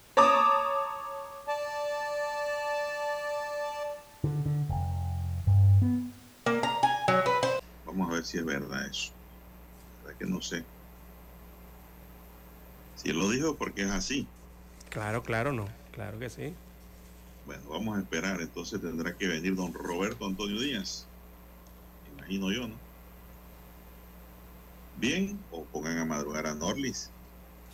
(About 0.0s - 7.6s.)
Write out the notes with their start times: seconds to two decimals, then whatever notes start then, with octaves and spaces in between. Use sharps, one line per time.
0.17 C#5 A5 A#5 D6 D#6
1.48 D5 A5
4.24 D3
4.46 D3
4.69 F1
5.47 G2
5.82 B3
6.46 A#3
6.63 A#5
6.83 G#5
7.08 F#3
7.26 B4
7.43 C5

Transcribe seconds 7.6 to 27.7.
vamos a ver si es verdad eso. La verdad que no sé. Si él lo dijo porque es así. Claro, claro, no. Claro que sí. Bueno, vamos a esperar. Entonces tendrá que venir don Roberto Antonio Díaz. Imagino yo, ¿no? Bien, o pongan a madrugar a Norlis.